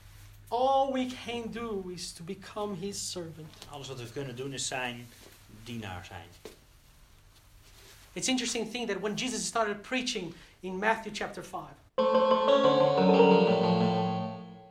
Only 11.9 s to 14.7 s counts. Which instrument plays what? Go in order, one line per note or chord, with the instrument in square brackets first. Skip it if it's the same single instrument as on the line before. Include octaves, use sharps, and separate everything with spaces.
[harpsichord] A3 [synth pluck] C5
[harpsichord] A3 [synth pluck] C5
[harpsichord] A3 [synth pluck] C5
[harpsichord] C#4 [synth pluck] C#5
[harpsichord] D3 [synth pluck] C5
[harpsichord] D3
[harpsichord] F#2 [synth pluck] A#4
[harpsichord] G3 [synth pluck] A4
[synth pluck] A#4
[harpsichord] F3
A2
F3
A2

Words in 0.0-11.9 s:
All we can do is to become His servant. Alles wat we kunnen doen is zijn dienaar zijn. It's interesting thing that when Jesus started preaching in Matthew chapter 5,